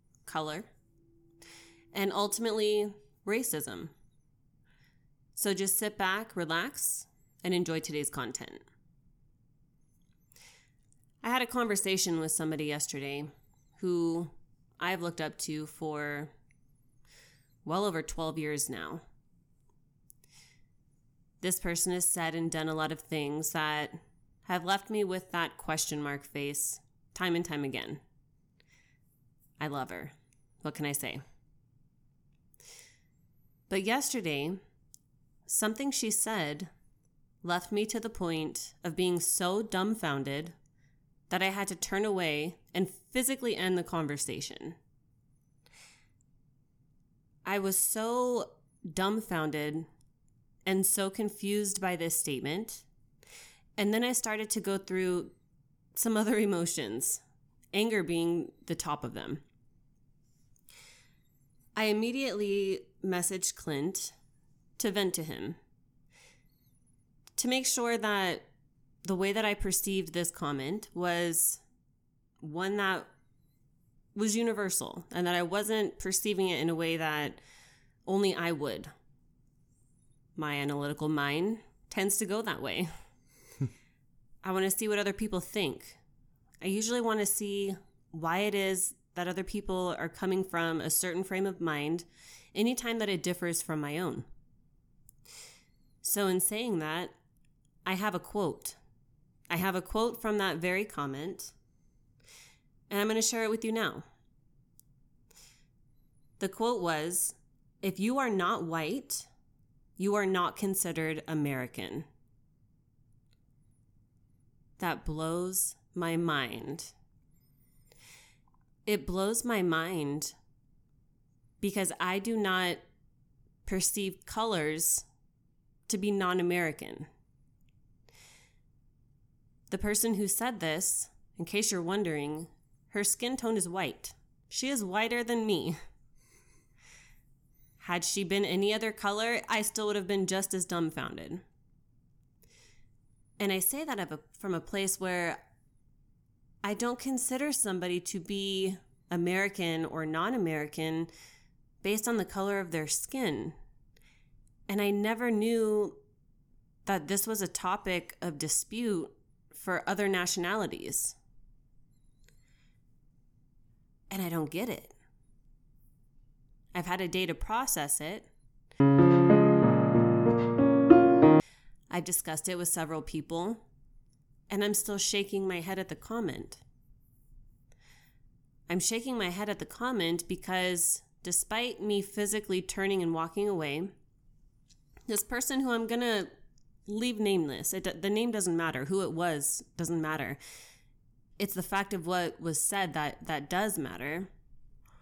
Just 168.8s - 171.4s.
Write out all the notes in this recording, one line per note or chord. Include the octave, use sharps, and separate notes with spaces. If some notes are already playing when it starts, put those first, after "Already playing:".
Already playing: C#3
F3
G#3
A#2
A#2
A#3
C#4
F4
D#3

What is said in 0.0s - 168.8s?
color and ultimately racism. So just sit back, relax, and enjoy today's content. I had a conversation with somebody yesterday who I've looked up to for well over 12 years now. This person has said and done a lot of things that have left me with that question mark face time and time again. I love her. What can I say? But yesterday, something she said left me to the point of being so dumbfounded that I had to turn away and physically end the conversation. I was so dumbfounded and so confused by this statement. And then I started to go through some other emotions, anger being the top of them. I immediately messaged Clint to vent to him to make sure that the way that I perceived this comment was one that was universal and that I wasn't perceiving it in a way that only I would. My analytical mind tends to go that way. I want to see what other people think. I usually want to see why it is that other people are coming from a certain frame of mind anytime that it differs from my own. So, in saying that, I have a quote I have a quote from that very comment, and I'm going to share it with you now. The quote was If you are not white, you are not considered American. That blows my mind. It blows my mind because I do not perceive colors to be non American. The person who said this, in case you're wondering, her skin tone is white. She is whiter than me. Had she been any other color, I still would have been just as dumbfounded. And I say that from a place where I don't consider somebody to be American or non American based on the color of their skin. And I never knew that this was a topic of dispute for other nationalities. And I don't get it. I've had a day to process it.